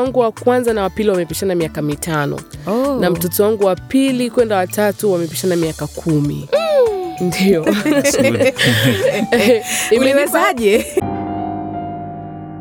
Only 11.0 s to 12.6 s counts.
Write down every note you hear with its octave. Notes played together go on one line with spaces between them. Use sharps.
G#1 G2 D#3 G3 F5 G5
F5
F#5
F5